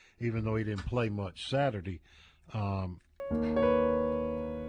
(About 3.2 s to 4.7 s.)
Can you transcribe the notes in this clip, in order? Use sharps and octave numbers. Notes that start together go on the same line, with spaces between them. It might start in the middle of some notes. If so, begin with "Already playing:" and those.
Already playing: C#5
D#2 D#3 A#3
C#5
B4